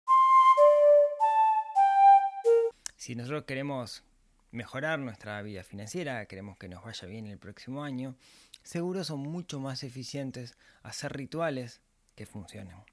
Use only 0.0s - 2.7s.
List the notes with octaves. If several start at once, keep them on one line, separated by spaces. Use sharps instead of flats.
C6
D5
A5
G5
A#4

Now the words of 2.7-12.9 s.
si nosotros queremos mejorar nuestra vida financiera, queremos que nos vaya bien el próximo año, seguro son mucho más eficientes hacer rituales que funcionen,